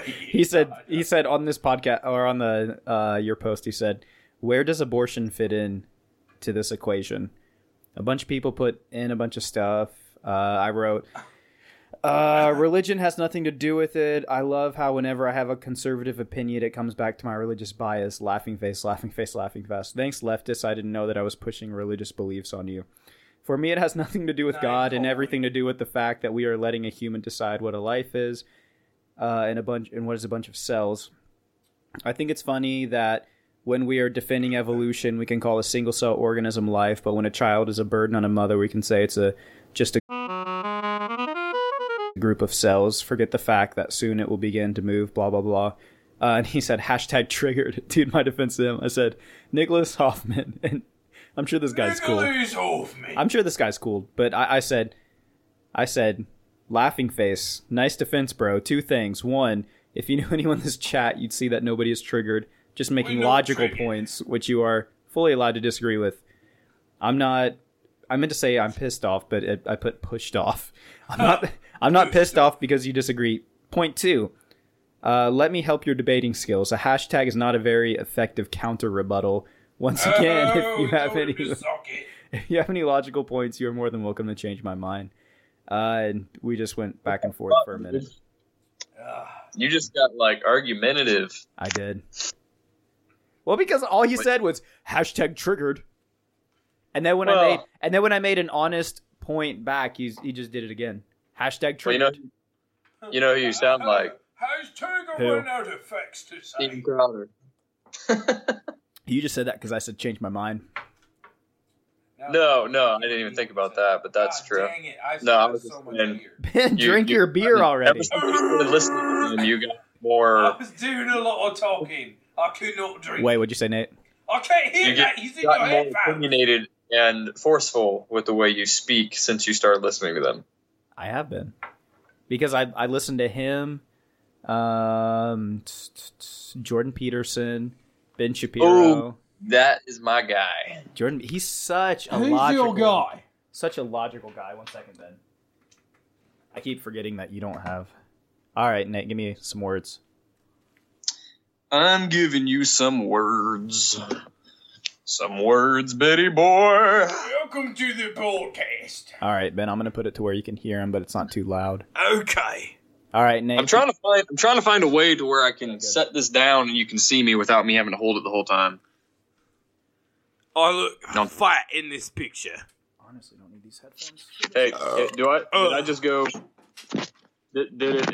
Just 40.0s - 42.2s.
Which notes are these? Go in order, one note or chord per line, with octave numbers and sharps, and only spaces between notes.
B3
F#3
F#3
G#3
G#3
G#3
A#3
B3
D#4
F4
B4
C#5
B4
A#4
G#4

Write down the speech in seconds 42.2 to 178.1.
group of cells. Forget the fact that soon it will begin to move. Blah blah blah. Uh, and he said hashtag triggered. Dude, my defense to him, I said Nicholas Hoffman, and I'm sure this guy's cool. Nicholas Hoffman. I'm sure this guy's cool, but I, I said, I said, laughing face, nice defense, bro. Two things. One, if you knew anyone in this chat, you'd see that nobody is triggered, just making logical triggered. points, which you are fully allowed to disagree with. I'm not. I meant to say I'm pissed off, but it, I put pushed off. I'm not. I'm not pissed off because you disagree. Point two. Uh, let me help your debating skills. A hashtag is not a very effective counter rebuttal. Once again, if you Oh, have any, to suck it. if you have any logical points, you're more than welcome to change my mind. Uh, and we just went back and forth for a minute. You just got like argumentative. I did. Well, because all he said was hashtag triggered, and then when I made and then when I made an honest point back, he's he just did it again. Hashtag Well, you know, triggered. you know who you sound like. How's Tiger Who? run out of facts to say? Steven Crowder. you just said that because I said change my mind. No, no, I didn't even think about that, but that's God true. Dang it. I No, I said was so just much saying- Ben, You- drink you- your beer I mean, already. Ever since listening to him, you got more. I was doing a lot of talking. I could not drink. Wait, what'd you say, Nate? I can't hear You that. get, He's in your got more headphones. opinionated and forceful with the way you speak since you started listening to them. I have been because I I listened to him, um, t- t- t- Jordan Peterson, Ben Shapiro. Ooh. That is my guy. Jordan, he's such a Who's logical your guy? Such a logical guy. One second, Ben. I keep forgetting that you don't have. All right, Nate, give me some words. I'm giving you some words. Some words, Betty boy. Welcome to the podcast. All right, Ben, I'm gonna put it to where you can hear him, but it's not too loud. Okay. All right, Nate. I'm trying to find. I'm trying to find a way to where I can good. set this down and you can see me without me having to hold it the whole time. I look No. fat in this picture. Honestly, don't need these headphones. Hey, hey, do I? Did. I just go? Did, did it?